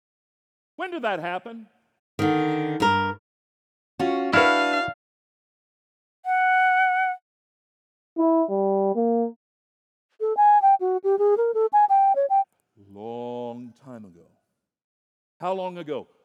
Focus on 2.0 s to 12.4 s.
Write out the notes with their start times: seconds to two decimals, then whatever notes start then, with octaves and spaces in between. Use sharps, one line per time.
2.19 D3 D#3
2.80 G2 A#4
3.99 C#4 F4 F#4
4.33 D4 E4 F#4 B4 F5 F6
6.25 F#5
8.18 E4
8.50 G3
8.95 A#3
10.21 A4
10.37 G#5
10.62 G5
10.81 F#4
11.04 G4
11.19 G#4
11.37 A#4
11.54 A4
11.73 G#5
11.89 G5
12.16 C#5
12.30 G5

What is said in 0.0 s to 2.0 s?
When did that happen?